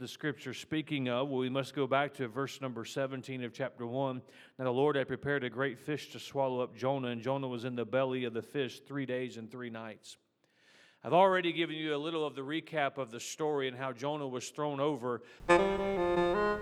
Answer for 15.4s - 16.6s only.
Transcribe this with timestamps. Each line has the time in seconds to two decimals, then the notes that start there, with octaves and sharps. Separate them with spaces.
15.49 F3
15.58 G3
15.78 G3
15.97 F3
16.16 F3
16.34 G#3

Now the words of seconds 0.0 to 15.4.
the scripture speaking of? Well, we must go back to verse number 17 of chapter 1. Now, the Lord had prepared a great fish to swallow up Jonah, and Jonah was in the belly of the fish three days and three nights. I've already given you a little of the recap of the story and how Jonah was thrown over